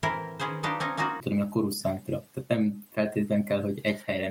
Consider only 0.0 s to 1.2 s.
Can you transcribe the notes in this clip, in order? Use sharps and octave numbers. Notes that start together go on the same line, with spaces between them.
A2 E3 C4 E4 A#4 C5
D#3 C#4 G#4 B4 C5
F#3 B3 D4 D#4 F4 G4
C4 C#4 D#4
A#3 C#4 D#4 F4 F#4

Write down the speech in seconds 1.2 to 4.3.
tudom, a Coruscantra. Tehát nem feltétlenül kell, hogy egy helyre.